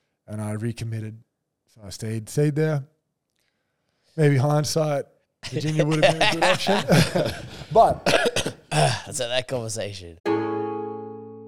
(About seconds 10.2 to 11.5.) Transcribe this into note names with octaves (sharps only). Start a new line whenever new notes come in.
A2 C#4 G#4